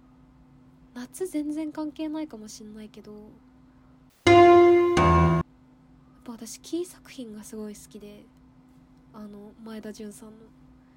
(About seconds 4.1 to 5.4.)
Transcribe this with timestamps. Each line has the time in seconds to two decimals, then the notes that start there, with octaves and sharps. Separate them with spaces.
4.27 F4
4.97 E2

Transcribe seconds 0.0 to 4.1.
夏全然関係ないかもしんないけど